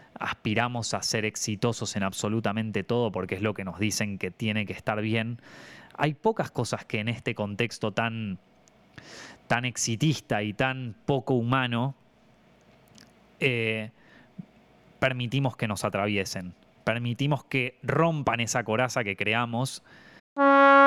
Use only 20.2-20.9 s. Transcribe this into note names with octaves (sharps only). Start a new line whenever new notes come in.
C#4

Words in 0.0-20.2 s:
aspiramos a ser exitosos en absolutamente todo porque es lo que nos dicen que tiene que estar bien. Hay pocas cosas que en este contexto tan, tan exitista y tan poco humano permitimos que nos atraviesen, permitimos que rompan esa coraza que creamos